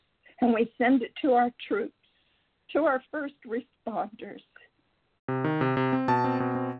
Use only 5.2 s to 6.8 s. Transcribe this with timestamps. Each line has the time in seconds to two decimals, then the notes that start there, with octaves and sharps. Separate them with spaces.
5.28 C3
5.44 D#3
5.61 C3
5.77 C3
5.93 C4
6.08 B2 A5
6.24 C4
6.40 B2
6.55 C4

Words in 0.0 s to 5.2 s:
and we send it to our troops, to our first responders,